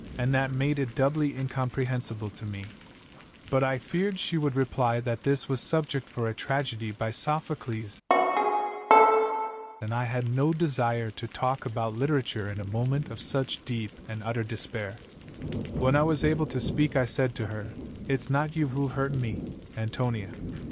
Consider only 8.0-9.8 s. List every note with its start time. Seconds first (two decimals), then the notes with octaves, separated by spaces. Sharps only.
8.11 F#4
8.37 G#4
8.91 A4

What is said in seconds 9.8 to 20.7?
and I had no desire to talk about literature in a moment of such deep and utter despair. When I was able to speak, I said to her, It's not you who hurt me, Antonia.